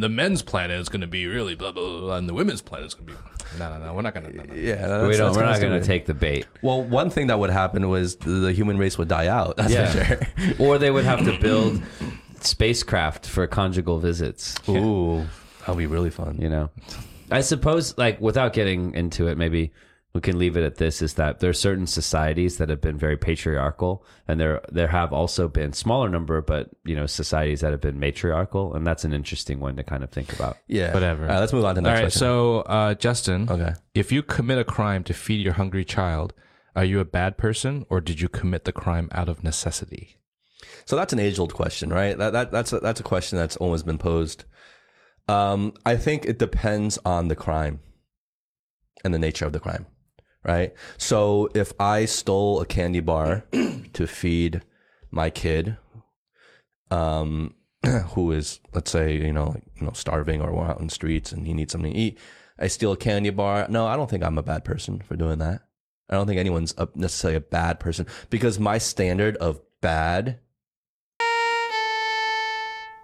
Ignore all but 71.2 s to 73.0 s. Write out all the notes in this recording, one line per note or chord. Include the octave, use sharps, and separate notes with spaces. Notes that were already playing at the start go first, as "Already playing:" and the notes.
Already playing: A#4
A4